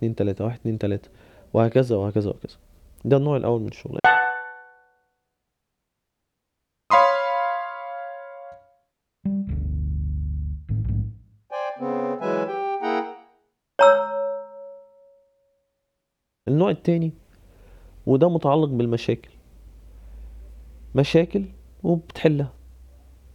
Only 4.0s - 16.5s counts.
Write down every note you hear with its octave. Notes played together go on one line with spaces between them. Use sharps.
F#5 A5
C#5 F5 B5 C6 D#6
G3
D1 G1 D2
G#1 A2
A#1 G#2
C5 D5 G5 G#5
C#3 B3 C4
E3 F#3 G#3 B4 E5 G#5
G4 G5
A#3 E4 G#4 F#5 G5 A#5
C#5 A#5 E6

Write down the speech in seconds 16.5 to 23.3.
النوع التاني وده متعلق بالمشاكل. مشاكل وبتحلها.